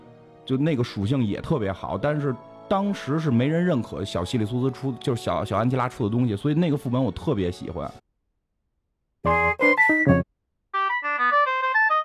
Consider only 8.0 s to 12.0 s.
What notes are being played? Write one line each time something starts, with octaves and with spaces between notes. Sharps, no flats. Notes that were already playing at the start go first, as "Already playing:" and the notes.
E2 G#4 D5 C6
D4 B4 C5 C6
A5 B6
D#4
F2 C#3 C#5
G4
B5
D4
B3
D5
C5
C5
A5
D#5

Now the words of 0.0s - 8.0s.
就那个属性也特别好，但是。当时是没人认可小西里苏斯出，就是小小安吉拉出的东西，所以那个副本我特别喜欢。